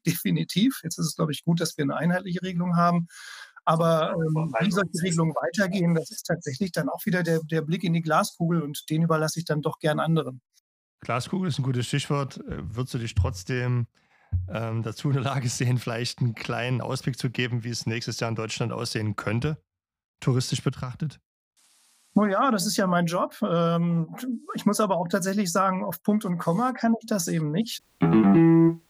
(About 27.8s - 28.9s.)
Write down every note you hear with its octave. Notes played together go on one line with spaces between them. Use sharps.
E2
A2
G2
E3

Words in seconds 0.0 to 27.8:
Definitiv. Jetzt ist es, glaube ich, gut, dass wir eine einheitliche Regelung haben. Aber ähm, wie solche Regelungen weitergehen, das ist tatsächlich dann auch wieder der, der Blick in die Glaskugel und den überlasse ich dann doch gern anderen. Glaskugel ist ein gutes Stichwort. Äh, würdest du dich trotzdem ähm, dazu in der Lage sehen, vielleicht einen kleinen Ausblick zu geben, wie es nächstes Jahr in Deutschland aussehen könnte, touristisch betrachtet? Oh ja, das ist ja mein Job. Ähm, ich muss aber auch tatsächlich sagen, auf Punkt und Komma kann ich das eben nicht,